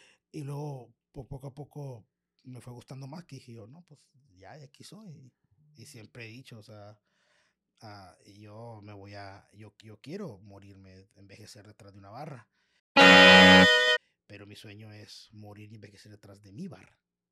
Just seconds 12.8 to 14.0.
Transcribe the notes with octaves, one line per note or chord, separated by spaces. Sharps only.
F#2 C#4 B4 D#5